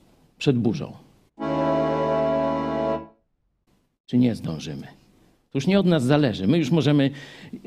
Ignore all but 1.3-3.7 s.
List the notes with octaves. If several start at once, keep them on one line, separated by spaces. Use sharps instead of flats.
D#2 A3 C#4 E4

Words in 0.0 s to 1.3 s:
przed burzą,